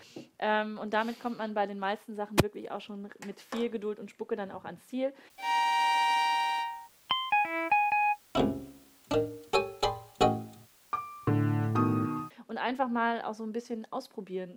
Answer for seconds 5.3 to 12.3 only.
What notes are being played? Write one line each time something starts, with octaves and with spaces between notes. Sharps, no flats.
G5 A#5
C6
G#5
E4
G#5
G#5
C#2 C3 E4
D#3 D4
G4 A4 C#5 G5 G#5
G#4 D5 G5 B5 C6
A1 F#4 G#4 D#5 G5
D6
A2 D3
B2 D#3 D#6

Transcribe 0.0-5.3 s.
ähm, und damit kommt man bei den meisten Sachen wirklich auch schon mit viel Geduld und Spucke dann auch ans Ziel